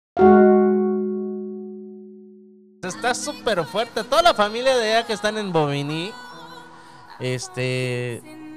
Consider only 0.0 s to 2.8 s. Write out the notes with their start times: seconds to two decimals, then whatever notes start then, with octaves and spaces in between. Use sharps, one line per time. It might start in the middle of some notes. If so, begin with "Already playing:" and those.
0.17 G#3 F#4 F5